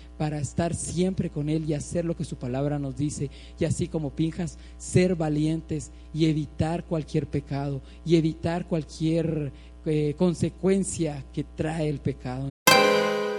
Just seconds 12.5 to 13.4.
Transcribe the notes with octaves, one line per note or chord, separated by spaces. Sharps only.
G#3 B4 C5 G5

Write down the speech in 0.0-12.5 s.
para estar siempre con Él y hacer lo que su palabra nos dice. Y así como Pinjas, ser valientes y evitar cualquier pecado y evitar cualquier eh, consecuencia que trae el pecado.